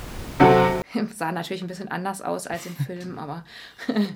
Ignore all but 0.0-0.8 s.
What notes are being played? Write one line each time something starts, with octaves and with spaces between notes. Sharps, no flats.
C3 F#3 C4 F#4 A4